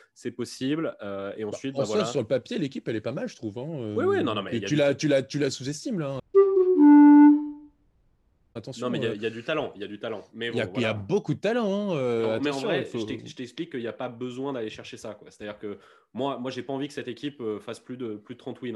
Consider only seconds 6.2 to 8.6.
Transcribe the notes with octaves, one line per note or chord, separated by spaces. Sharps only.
G4
F#4
D4